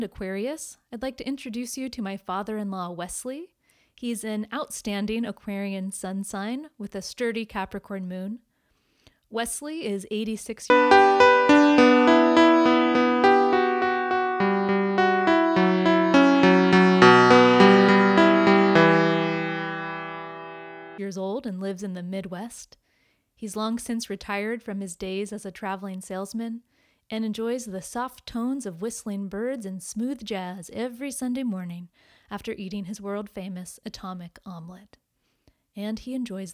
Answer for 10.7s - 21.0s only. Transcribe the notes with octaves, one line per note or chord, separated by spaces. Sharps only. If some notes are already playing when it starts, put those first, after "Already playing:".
Already playing: B3 D4 B4
G4
B4
D4
B3
E4
E4
B3
B3
G4
F#4
F#4
F#4
G3
G3
F#4
E4
F#3
E4
C#4
F#3
F#3
B2
B3
G3
G3
E4
G3
E3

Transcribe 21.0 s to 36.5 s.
years old and lives in the Midwest. He's long since retired from his days as a traveling salesman and enjoys the soft tones of whistling birds and smooth jazz every Sunday morning after eating his world famous atomic omelet. And he enjoys